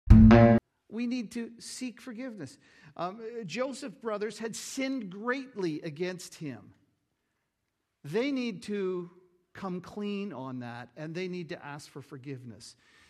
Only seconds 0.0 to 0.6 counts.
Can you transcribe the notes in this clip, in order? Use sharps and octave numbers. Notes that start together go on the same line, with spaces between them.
A2
A#2